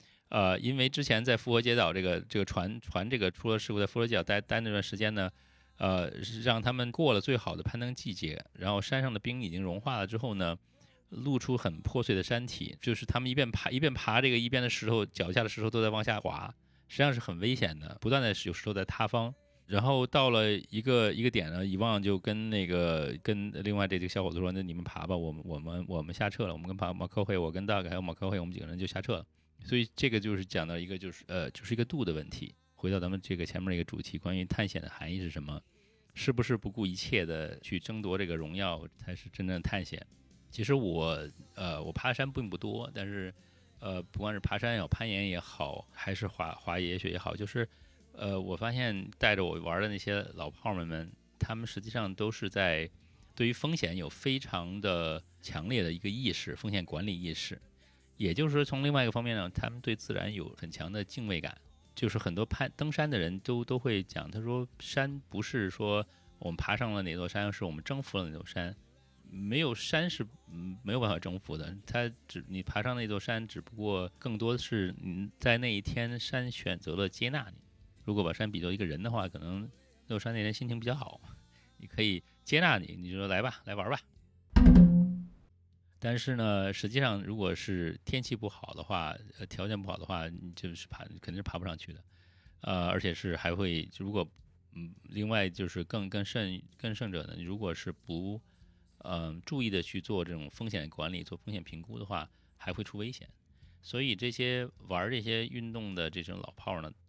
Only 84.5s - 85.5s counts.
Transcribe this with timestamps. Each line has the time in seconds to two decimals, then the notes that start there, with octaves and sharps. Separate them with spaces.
84.56 B3
84.66 E3
84.75 F3